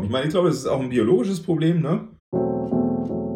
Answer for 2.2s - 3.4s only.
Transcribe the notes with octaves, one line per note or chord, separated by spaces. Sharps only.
E2 B2 F#3 A3 C4
E2 B2 F#3 A3 C4
E2 B2 F#3 A3 C4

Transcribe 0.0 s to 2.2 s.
Ich meine, ich glaube, das ist auch ein biologisches Problem, ne?